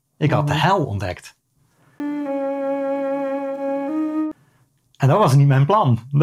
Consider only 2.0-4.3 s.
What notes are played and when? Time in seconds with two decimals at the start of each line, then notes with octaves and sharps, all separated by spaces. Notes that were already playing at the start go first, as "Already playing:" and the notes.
Already playing: D4
2.26 C#4
3.58 C#4
3.88 D#4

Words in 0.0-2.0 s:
Ik had de Mhm. hel ontdekt.